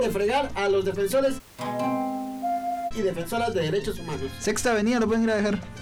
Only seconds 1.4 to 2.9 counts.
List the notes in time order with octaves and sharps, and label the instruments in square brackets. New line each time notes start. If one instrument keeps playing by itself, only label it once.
[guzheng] B2 G#3
C4
[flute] F5
F5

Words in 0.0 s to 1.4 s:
de fregar a los defensores